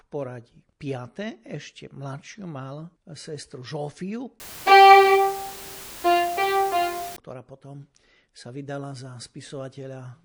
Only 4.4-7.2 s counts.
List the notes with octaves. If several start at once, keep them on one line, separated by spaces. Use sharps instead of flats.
G4
F4
G4
F4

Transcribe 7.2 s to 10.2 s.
ktorá potom sa vydala za spisovateľa